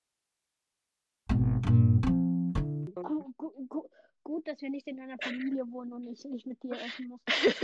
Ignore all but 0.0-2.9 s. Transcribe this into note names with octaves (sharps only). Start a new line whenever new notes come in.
G#1 B2
G2 A#2
F3 C4
D3 E4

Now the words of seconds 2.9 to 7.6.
mir so, gut, dass wir nicht in einer Familie wohnen und ich nicht mit dir essen muss.